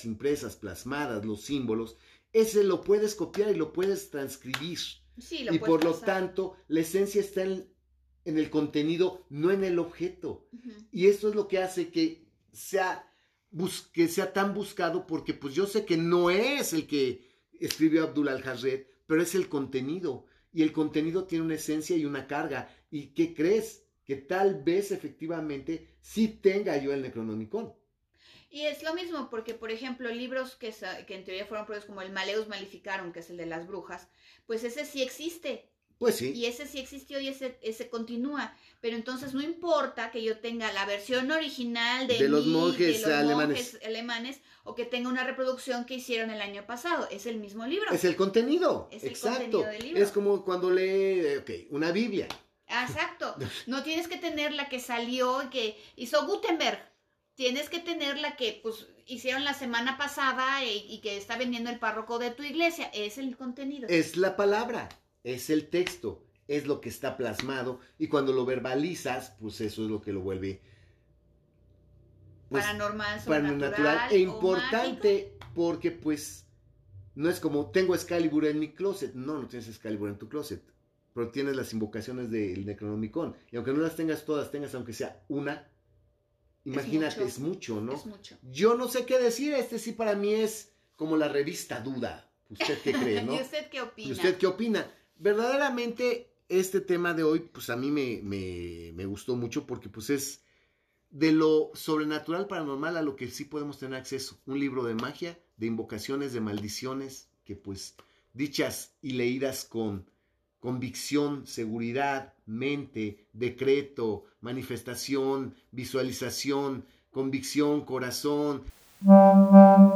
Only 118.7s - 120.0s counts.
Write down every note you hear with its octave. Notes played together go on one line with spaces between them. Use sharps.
G3
G3